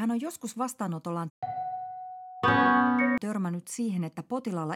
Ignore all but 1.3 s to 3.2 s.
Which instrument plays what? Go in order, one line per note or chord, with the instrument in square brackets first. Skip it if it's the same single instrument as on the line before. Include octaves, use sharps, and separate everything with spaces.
[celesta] F#5
[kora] B3 C#4 [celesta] C#6 G6
[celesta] C#5 A#6 C#7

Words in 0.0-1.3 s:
hän on joskus vastaanotollaan